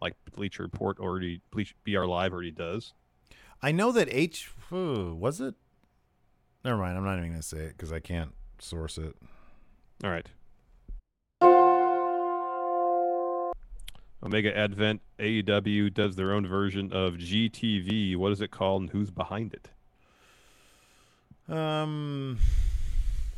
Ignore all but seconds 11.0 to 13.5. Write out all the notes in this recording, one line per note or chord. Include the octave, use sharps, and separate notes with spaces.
F4 C5 F#5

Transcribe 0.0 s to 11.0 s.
like Bleacher Report already, Bleach BR Live already does. I know that H was it. Never mind. I'm not even gonna say it because I can't source it. All right.